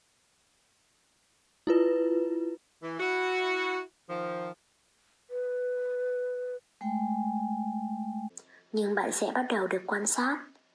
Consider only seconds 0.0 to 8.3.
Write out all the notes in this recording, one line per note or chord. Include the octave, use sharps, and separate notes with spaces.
E4 F4 B4
E3
E4 F#4
D#3 F3
B4
G#3 A3 G5 G#5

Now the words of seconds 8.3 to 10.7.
Nhưng bạn sẽ bắt đầu được quan sát,